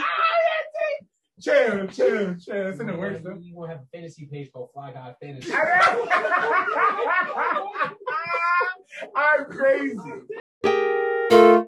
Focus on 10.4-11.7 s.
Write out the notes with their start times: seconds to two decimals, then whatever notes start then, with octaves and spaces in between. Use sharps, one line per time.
10.64 G4 G#4 A#4 G5
11.31 A3 F4 A4 A#4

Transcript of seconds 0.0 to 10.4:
Ah, that's it. Chill, chill, chill. It's in the works though. You to have a fantasy page called Fly God Fantasy. I'm crazy.